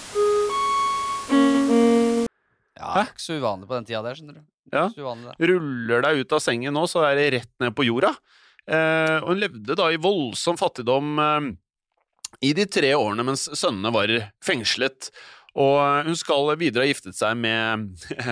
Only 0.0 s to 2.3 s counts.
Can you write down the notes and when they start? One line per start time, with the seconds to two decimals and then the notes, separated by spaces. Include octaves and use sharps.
0.13 G#4
0.51 C#6
1.30 A#3 C#4
1.69 A#3